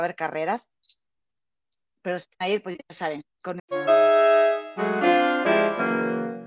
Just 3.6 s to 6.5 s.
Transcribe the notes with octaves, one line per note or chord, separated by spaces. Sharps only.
D3 F4 C#5
D#4 G#4 E5
F#3 G#3 A3 F#4 G#4
C4 D4 F4
F3 G#3 E4 G4 D5
C#3 E3 F#3 A#3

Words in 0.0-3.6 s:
haber carreras. Pero si a ir, pues ya saben, con